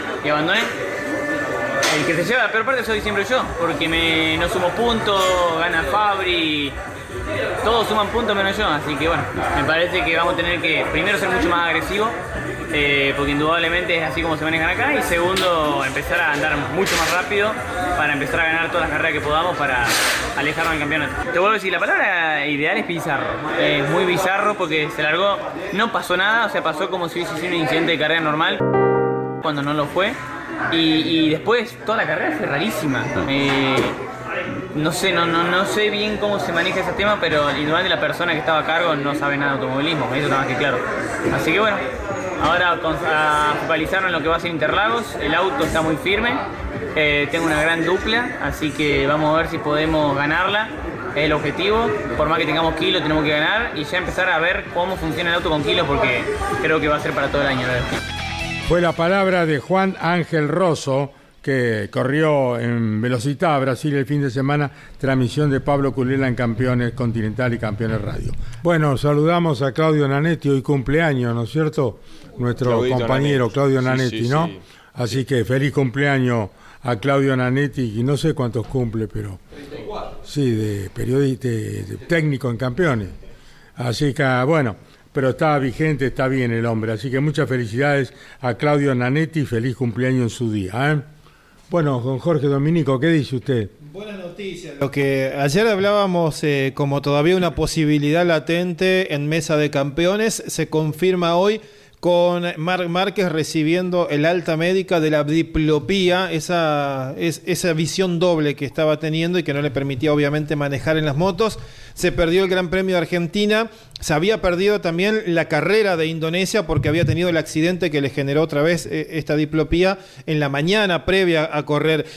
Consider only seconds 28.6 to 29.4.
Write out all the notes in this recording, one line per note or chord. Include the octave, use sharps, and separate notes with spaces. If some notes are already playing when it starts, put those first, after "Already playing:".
Already playing: C3 G3 D#4 A#4
G4
A#4
A#4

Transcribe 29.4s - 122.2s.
cuando no lo fue, y, después toda la carrera fue rarísima. Eh, no sé, no, no, no sé bien cómo se maneja ese tema, pero indudablemente la persona que estaba a cargo no sabe nada de automovilismo, eso está más que claro. Así que bueno, ahora a focalizarnos en lo que va a ser Interlagos, el auto está muy firme, eh, tengo una gran dupla, así que vamos a ver si podemos ganarla. Es el objetivo, por más que tengamos kilos tenemos que ganar y ya empezar a ver cómo funciona el auto con kilos porque creo que va a ser para todo el año. Fue la palabra de Juan Ángel Rosso, que corrió en Velocità, Brasil, el fin de semana, transmisión de Pablo Culela en Campeones Continental y Campeones Radio. Bueno, saludamos a Claudio Nanetti, hoy cumpleaños, ¿no es cierto? Nuestro Claudito compañero Nanetti. Claudio Nanetti, sí, ¿no? sí. Así que feliz cumpleaños a Claudio Nanetti, y no sé cuántos cumple, pero... Sí, de periodista, de- de técnico en Campeones. Así que, bueno, pero está vigente, está bien el hombre. Así que muchas felicidades a Claudio Nanetti, feliz cumpleaños en su día. ¿eh? Bueno, don Jorge Dominico, ¿qué dice usted? Buenas noticias. Lo que ayer hablábamos eh, como todavía una posibilidad latente en mesa de campeones, se confirma hoy con Marc Márquez recibiendo el alta médica de la diplopía, esa, es, esa visión doble que estaba teniendo y que no le permitía obviamente manejar en las motos. Se perdió el Gran Premio de Argentina, se había perdido también la carrera de Indonesia porque había tenido el accidente que le generó otra vez eh, esta diplopía en la mañana previa a correr.